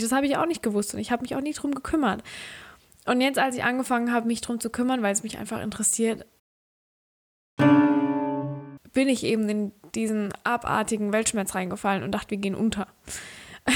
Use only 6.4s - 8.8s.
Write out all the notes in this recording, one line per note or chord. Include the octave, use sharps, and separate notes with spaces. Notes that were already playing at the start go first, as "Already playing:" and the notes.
C#3 D4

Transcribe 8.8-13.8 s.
bin ich eben in diesen abartigen Weltschmerz reingefallen und dachte, wir gehen unter.